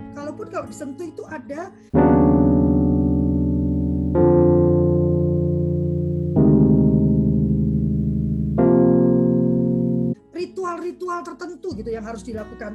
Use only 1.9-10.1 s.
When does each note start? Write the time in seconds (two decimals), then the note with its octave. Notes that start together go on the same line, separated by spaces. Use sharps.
1.94 D#2 C#3 F#3 B3 D4
4.15 F2 D3 F3
6.36 D2 C3 D#3 G#3
8.58 C3 F3 A#3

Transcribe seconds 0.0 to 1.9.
Kalaupun kalau disentuh itu ada